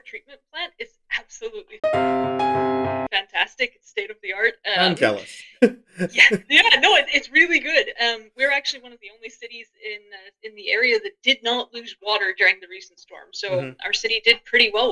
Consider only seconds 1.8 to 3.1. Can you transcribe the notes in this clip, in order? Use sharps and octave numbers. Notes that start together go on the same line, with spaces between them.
D#5
C3 F5
C3
G#5
C3
C3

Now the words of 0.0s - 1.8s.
treatment plant is absolutely